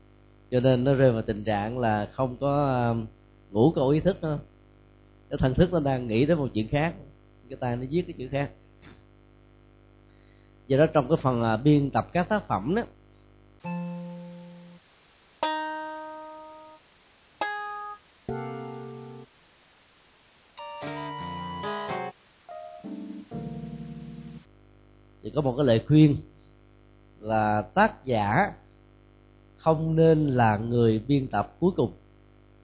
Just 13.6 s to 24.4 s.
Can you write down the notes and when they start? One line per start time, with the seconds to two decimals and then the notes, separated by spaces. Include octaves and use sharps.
13.64 F3 A5 E7
15.43 D#4
17.41 G#4
18.29 C3 A#3 G4 A4 F5 F#5
20.59 D5 A#5
20.82 D3 D4 A#4 E5
20.96 B5
21.20 F2
21.63 G#3 D5 E5
21.88 C3 F#3 F#4 C5
22.49 D#5 F5
22.84 G3 A3 C4 D4 D#4
23.31 B1 D3 E3 G3 A3 A#3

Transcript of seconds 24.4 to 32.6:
thì có một cái lời khuyên là tác giả không nên là người biên tập cuối cùng,